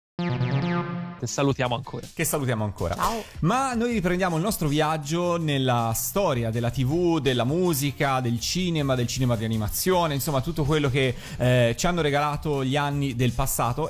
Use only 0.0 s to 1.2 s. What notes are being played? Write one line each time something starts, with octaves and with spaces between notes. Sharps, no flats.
F3
B2
B2
C#3
F3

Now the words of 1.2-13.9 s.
salutiamo ancora. Che salutiamo ancora. Ciao. Ma noi riprendiamo il nostro viaggio nella storia della TV, della musica, del cinema, del cinema di animazione, insomma tutto quello che eh, ci hanno regalato gli anni del passato